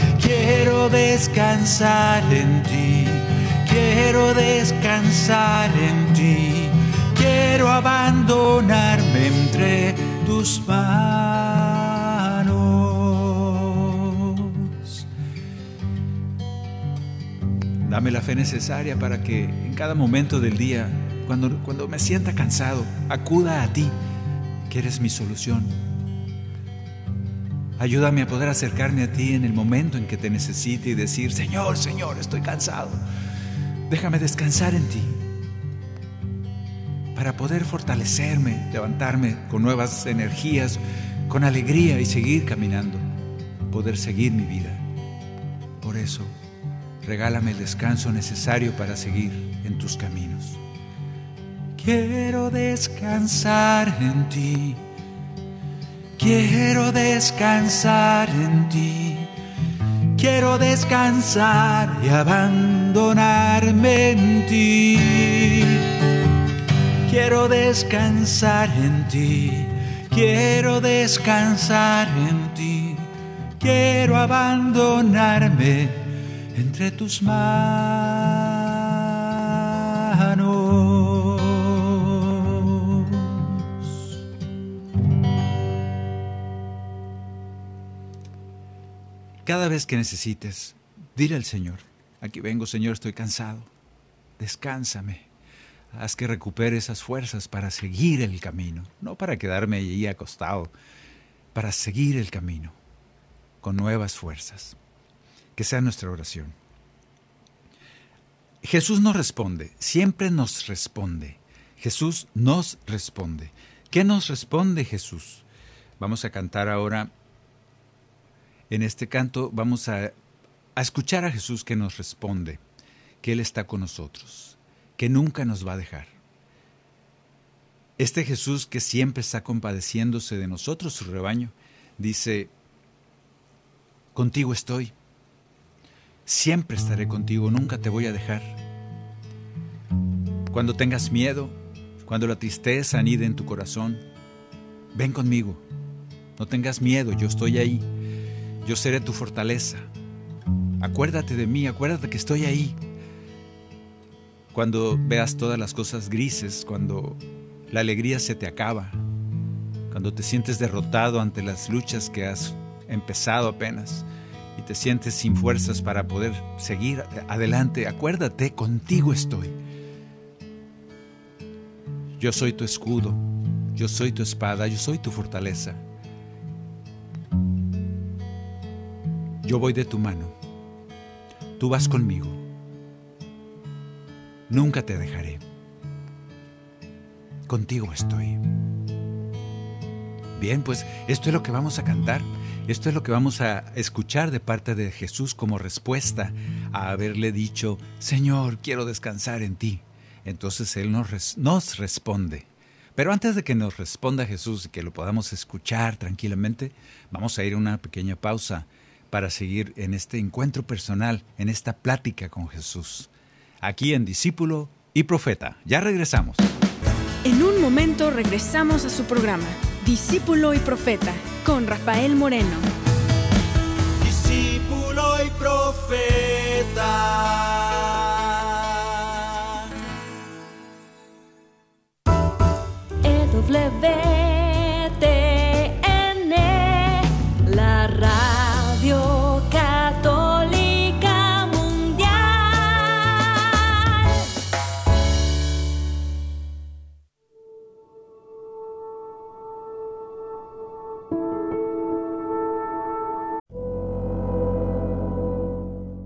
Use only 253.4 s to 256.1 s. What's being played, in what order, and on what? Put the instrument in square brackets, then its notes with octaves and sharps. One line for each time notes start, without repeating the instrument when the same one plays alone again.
[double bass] F#1 [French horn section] F2 A2 B4